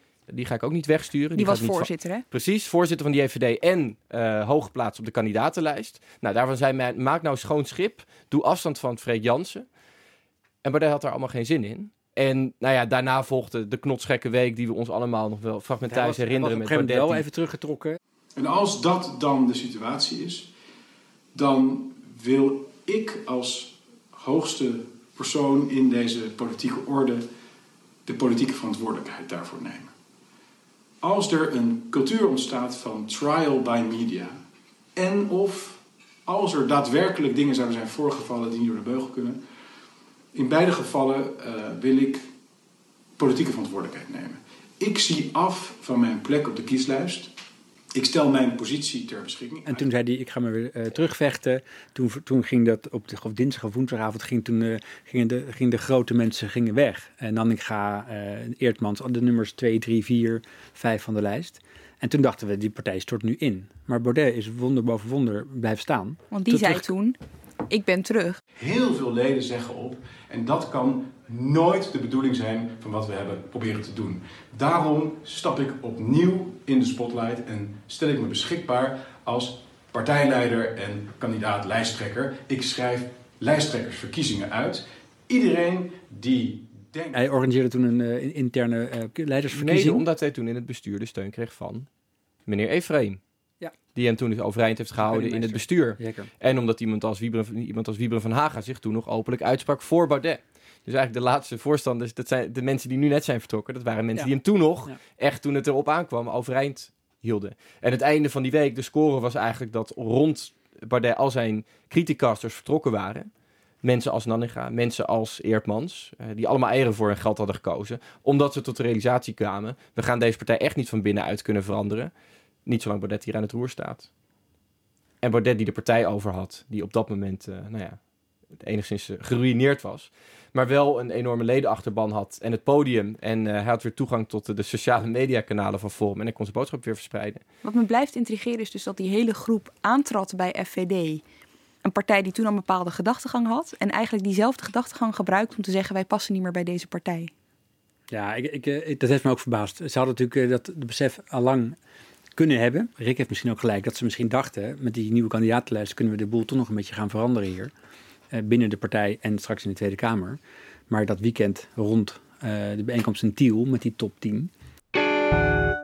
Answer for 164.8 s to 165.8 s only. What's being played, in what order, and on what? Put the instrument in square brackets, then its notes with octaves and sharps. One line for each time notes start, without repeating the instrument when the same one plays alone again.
[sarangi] D4 [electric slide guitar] F#4 G#4 D5
[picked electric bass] A1 D2 E3 [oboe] F#5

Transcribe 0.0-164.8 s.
die ga ik ook niet wegsturen. Die, die was voorzitter, hè? Precies, voorzitter van de JVD en uh, hooggeplaatst op de kandidatenlijst. Nou, daarvan zei mij, maak nou schoon schip, doe afstand van Freek Jansen. En Baudet had daar allemaal geen zin in. En nou ja, daarna volgde de knotsgekke week die we ons allemaal nog wel fragmentarisch herinneren. met Baudet wel even teruggetrokken. En als dat dan de situatie is, dan wil ik als hoogste persoon in deze politieke orde de politieke verantwoordelijkheid daarvoor nemen. Als er een cultuur ontstaat van trial by media en of als er daadwerkelijk dingen zouden zijn voorgevallen die niet door de beugel kunnen, in beide gevallen uh, wil ik politieke verantwoordelijkheid nemen. Ik zie af van mijn plek op de kieslijst ik stel mijn positie ter beschikking. En toen zei hij, ik ga me weer uh, terugvechten. Toen, toen ging dat op de of dinsdag of woensdagavond, ging, toen, uh, gingen, de, gingen de grote mensen gingen weg. En dan ik ga uh, Eertmans, de nummers 2, 3, 4, 5 van de lijst. En toen dachten we, die partij stort nu in. Maar Baudet is wonder boven wonder blijven staan. Want die zei toen, ik ben terug. Heel veel leden zeggen op. En dat kan nooit de bedoeling zijn van wat we hebben proberen te doen. Daarom stap ik opnieuw in de spotlight en stel ik me beschikbaar als partijleider en kandidaat lijsttrekker. Ik schrijf lijsttrekkersverkiezingen uit. Iedereen die denkt... Hij organiseerde toen een uh, interne uh, leidersverkiezing. Nee, omdat hij toen in het bestuur de steun kreeg van meneer Efraim. Ja. Die hem toen overeind heeft gehouden in het bestuur. Zeker. En omdat iemand als, Wieberen, iemand als Wieberen van Haga zich toen nog openlijk uitsprak voor Baudet. Dus eigenlijk de laatste voorstanders, dat zijn de mensen die nu net zijn vertrokken. Dat waren mensen Ja. die hem toen nog, Ja. echt toen het erop aankwam, overeind hielden. En het einde van die week, de score was eigenlijk dat rond Baudet al zijn criticasters vertrokken waren. Mensen als Nanninga, mensen als Eertmans, eh, die allemaal eieren voor hun geld hadden gekozen. Omdat ze tot de realisatie kwamen, we gaan deze partij echt niet van binnenuit kunnen veranderen. Niet zolang Baudet hier aan het roer staat. En Baudet die de partij over had, die op dat moment, eh, nou ja, enigszins geruineerd was. Maar wel een enorme ledenachterban had en het podium. En eh, hij had weer toegang tot de, de sociale mediakanalen van Forum. En hij kon zijn boodschap weer verspreiden. Wat me blijft intrigeren is dus dat die hele groep aantrad bij FVD. Een partij die toen al een bepaalde gedachtegang had. En eigenlijk diezelfde gedachtegang gebruikt om te zeggen wij passen niet meer bij deze partij. Ja, ik, ik, eh, dat heeft me ook verbaasd. Ze hadden natuurlijk eh, dat de besef al lang kunnen hebben. Rick heeft misschien ook gelijk dat ze misschien dachten... met die nieuwe kandidatenlijst kunnen we de boel toch nog een beetje gaan veranderen hier. Eh, binnen de partij en straks in de Tweede Kamer. Maar dat weekend rond eh, de bijeenkomst in Tiel met die top 10...